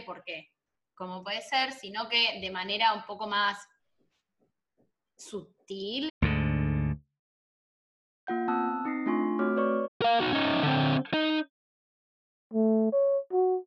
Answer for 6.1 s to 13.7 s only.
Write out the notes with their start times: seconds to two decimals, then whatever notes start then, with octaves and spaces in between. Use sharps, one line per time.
6.22 D2 G#2 D3
8.27 A#3 F4 F#5 G6
8.48 B3 C4 A5 D#6 E6 F#6
8.85 C4 D#4 D#6 A#6 C7
9.06 A3 D4 F4 G#5 C6 C#6
9.39 A3 C4 F#4 C#5 D6 F6
9.57 B4 C#5 D5 C#6
10.02 A#4 F5
10.20 D#4 F#4
10.33 C#4 D#4
10.63 D3 C4
11.14 D#4
12.54 A3
12.93 C#5
13.33 F#4